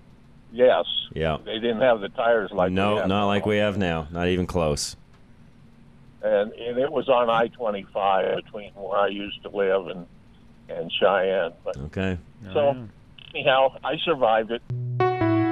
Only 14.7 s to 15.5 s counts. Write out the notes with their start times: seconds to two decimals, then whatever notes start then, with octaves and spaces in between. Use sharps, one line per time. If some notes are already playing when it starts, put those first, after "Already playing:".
Already playing: B2
15.00 F#4
15.21 A2 E4